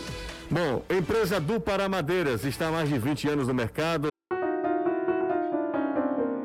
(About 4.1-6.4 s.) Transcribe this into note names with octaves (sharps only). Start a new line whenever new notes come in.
F#4
D#4 F4
D#4 F4
E4 F#4
E4 F#4
F#4
D#4 F4
D4 E4
C#4 D#4
C4 D4
A#3 C4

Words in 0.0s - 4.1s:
Bom, empresa do Pará Madeiras está há mais de 20 anos no mercado.